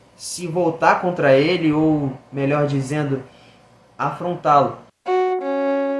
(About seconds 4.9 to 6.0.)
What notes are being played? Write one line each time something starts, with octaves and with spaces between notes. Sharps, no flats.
F#4
C#4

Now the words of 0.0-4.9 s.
se voltar contra ele, ou melhor dizendo, afrontá-lo.